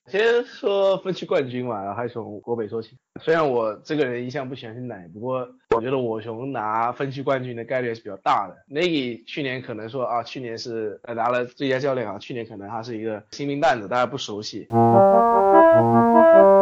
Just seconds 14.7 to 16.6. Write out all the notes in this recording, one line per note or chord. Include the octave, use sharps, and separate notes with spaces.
A#2
G3
A#3
G3
E4
A#2
A#3
E4
G3